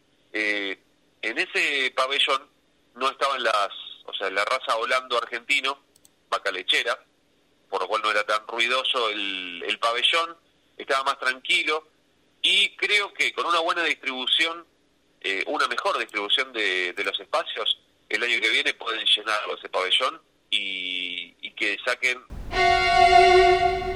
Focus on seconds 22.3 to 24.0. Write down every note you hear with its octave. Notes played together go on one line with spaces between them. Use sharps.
F#4 F5